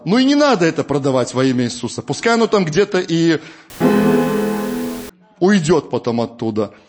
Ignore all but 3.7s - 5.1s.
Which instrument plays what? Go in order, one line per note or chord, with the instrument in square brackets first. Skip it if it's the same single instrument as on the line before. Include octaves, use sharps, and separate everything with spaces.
[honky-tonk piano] E3 G#3 B3 A4 C5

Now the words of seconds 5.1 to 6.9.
уйдет потом оттуда.